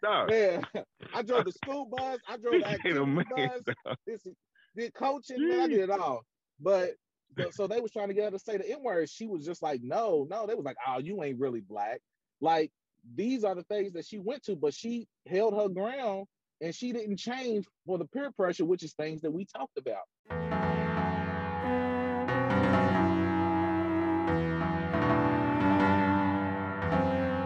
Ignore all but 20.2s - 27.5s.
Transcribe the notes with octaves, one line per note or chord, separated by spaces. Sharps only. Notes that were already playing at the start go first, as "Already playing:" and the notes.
E2 A3
F#2
E2
F#2
B3
B2 C4
G2
G2
F#2
F#2 E4
E2
F#2
A2 D4
B2
A2
G2
F#2
G2
E2
F#2 C4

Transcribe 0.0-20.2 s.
Man, I drove the school bus, I drove the He ain't activity man, bus, dog. this did coaching, man, I did it all. But, so they was trying to get her to say the N word. She was just like, no, no. They was like, oh, you ain't really black. Like these are the things that she went to, but she held her ground and she didn't change for the peer pressure, which is things that we talked about.